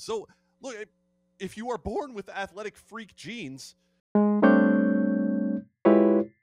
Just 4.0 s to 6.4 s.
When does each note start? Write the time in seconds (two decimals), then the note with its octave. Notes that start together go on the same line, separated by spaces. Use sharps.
4.15 G#3
4.42 G3 A3 C4 D4 C#5 G6
5.85 G#3 E4 F4 G4 B4 C#5